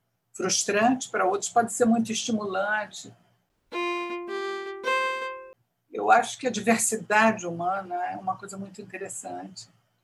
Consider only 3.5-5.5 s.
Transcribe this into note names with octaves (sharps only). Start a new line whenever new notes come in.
F4
G4
C5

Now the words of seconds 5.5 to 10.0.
Eu acho que a diversidade humana é uma coisa muito interessante.